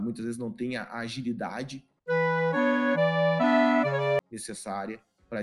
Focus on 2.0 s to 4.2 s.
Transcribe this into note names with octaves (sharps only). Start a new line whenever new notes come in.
E3 B4
B3 D4 C#5
E3 D5
B3 D4 E5
C#3 D5
C#5
D5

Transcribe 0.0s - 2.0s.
muitas vezes não têm a agilidade